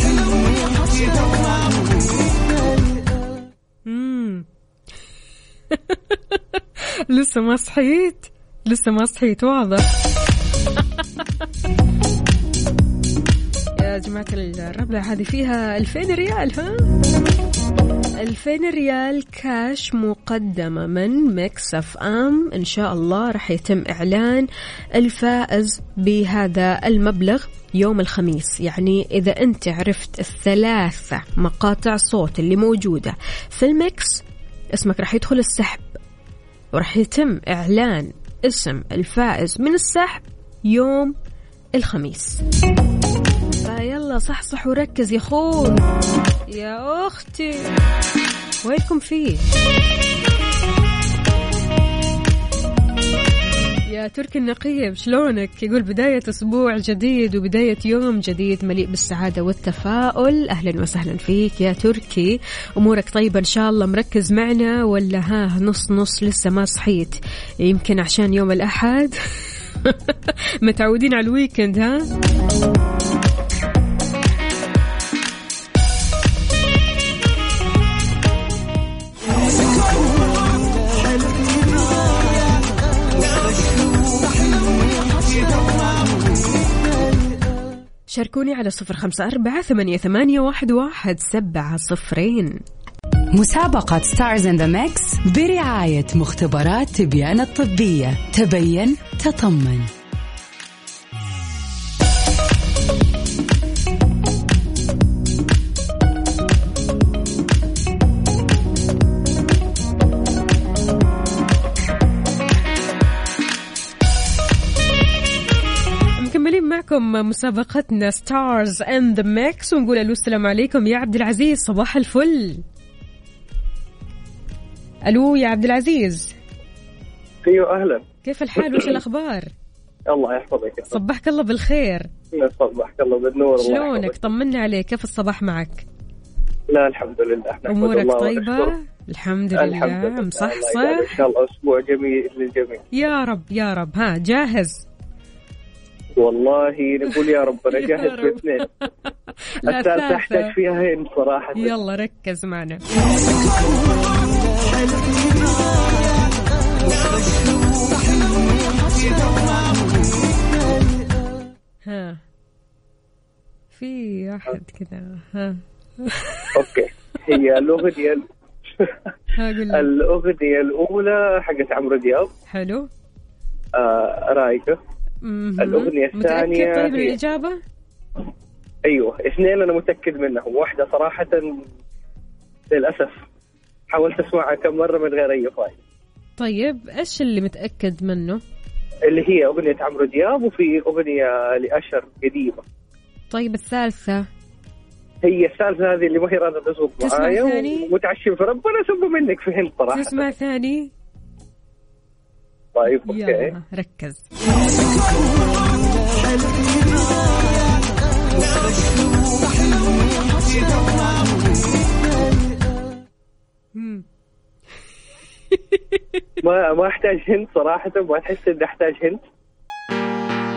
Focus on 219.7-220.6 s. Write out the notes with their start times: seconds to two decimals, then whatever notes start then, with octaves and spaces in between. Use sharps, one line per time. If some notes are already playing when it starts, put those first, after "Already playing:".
Already playing: G#5
219.89 A#2 G3 A#3
220.29 A#2 G3 A#3